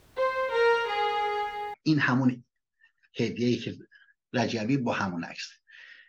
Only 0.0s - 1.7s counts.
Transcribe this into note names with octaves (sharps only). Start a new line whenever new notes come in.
C5
A#4
G#4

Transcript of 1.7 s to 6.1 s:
این همون هدیه که رجبی با همون عکس.